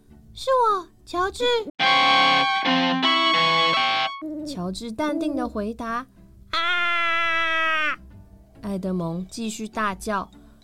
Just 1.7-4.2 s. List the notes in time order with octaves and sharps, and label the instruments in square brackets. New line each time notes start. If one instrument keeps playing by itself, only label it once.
[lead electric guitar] C#3 C5 [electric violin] G5 C#6
[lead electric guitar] F3 [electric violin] C4
[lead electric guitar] E4 [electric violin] C#6
[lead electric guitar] E3
E5 G5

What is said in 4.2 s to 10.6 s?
乔治淡定的回答：“啊！”爱德蒙继续大叫